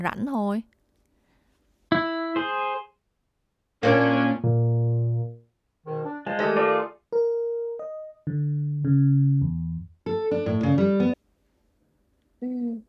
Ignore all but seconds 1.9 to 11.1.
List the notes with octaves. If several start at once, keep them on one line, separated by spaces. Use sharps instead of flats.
E4
G#4 C5
A#2 A#3 C#4 D4
A#2
G#2 B2 D#3
D4
G#3 F4 C5 A5
D#3 A3 G4 A4 D#5
F4 G#4 A4 D5
A#4
D#5
D3
C#3
E2
A4
D4
A2
C#3
G3
B3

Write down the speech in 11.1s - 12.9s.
Ừ.